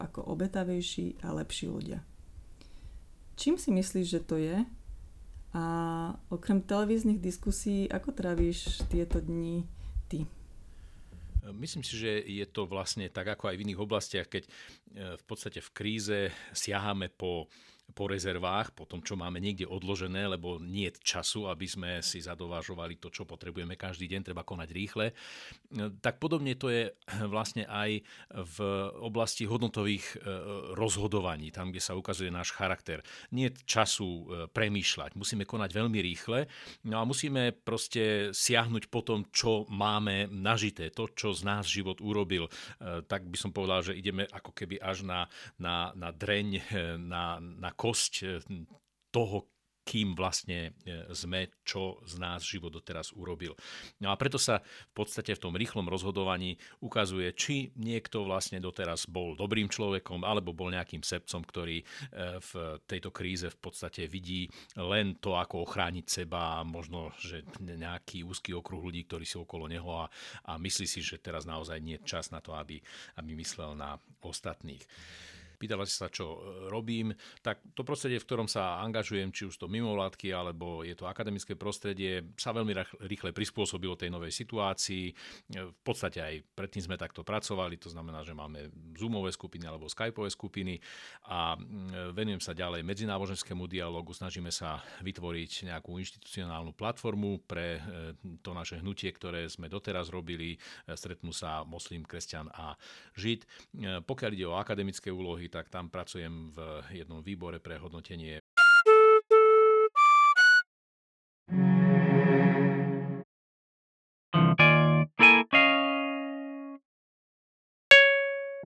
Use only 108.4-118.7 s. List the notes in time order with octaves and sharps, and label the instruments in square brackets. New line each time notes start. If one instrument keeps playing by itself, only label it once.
[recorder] F6
A4
A4
D6
F#6
[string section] C#3 E3 F#3
[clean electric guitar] C2 D3 E3 F3
D#2 D#3 F4 D5 G#5
A#3 E4 A4 A#4 F5 G#5
C#4 D#5 F5
[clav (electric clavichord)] C#5